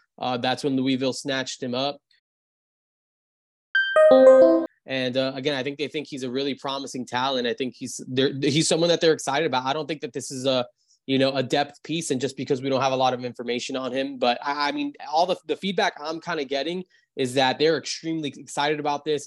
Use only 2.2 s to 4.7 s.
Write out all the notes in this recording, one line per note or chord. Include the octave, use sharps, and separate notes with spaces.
G6
D#5
C4
C5
E4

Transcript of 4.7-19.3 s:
And uh, again, I think they think he's a really promising talent. I think he's there. he's someone that they're excited about. I don't think that this is a you know, a depth piece. And just because we don't have a lot of information on him, but I, I mean, all the, the feedback I'm kind of getting is that they're extremely excited about this.